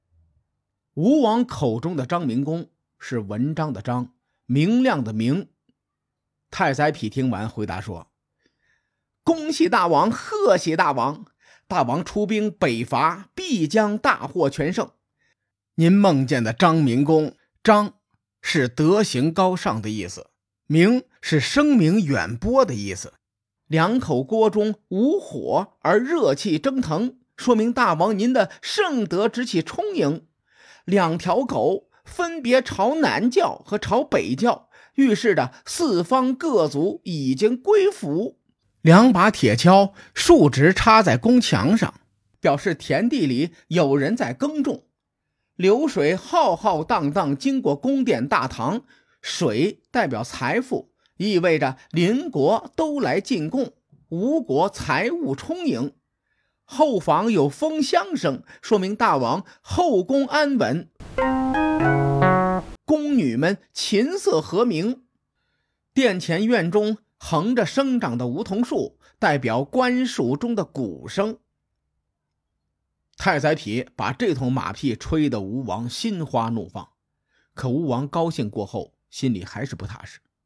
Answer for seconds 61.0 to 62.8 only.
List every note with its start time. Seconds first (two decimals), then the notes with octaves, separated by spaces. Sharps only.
61.18 C4 C5 A#5
61.54 D#4 G#5
61.80 C#3 E4 E5 F#5
62.22 F#3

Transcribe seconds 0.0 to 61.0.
吴王口中的张明公是文章的章。明亮的明，太宰匹听完回答说：“恭喜大王，贺喜大王！大王出兵北伐，必将大获全胜。您梦见的张明公，张是德行高尚的意思，明是声名远播的意思。两口锅中无火而热气蒸腾，说明大王您的圣德之气充盈。两条狗。”分别朝南叫和朝北叫，预示着四方各族已经归服。两把铁锹竖直插在宫墙上，表示田地里有人在耕种。流水浩浩荡荡经过宫殿大堂，水代表财富，意味着邻国都来进贡，吴国财物充盈。后房有风箱声，说明大王后宫安稳。